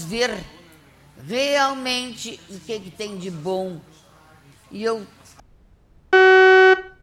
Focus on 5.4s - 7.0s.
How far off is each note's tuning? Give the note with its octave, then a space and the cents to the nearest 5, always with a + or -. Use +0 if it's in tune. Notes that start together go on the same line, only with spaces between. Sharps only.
F#4 +30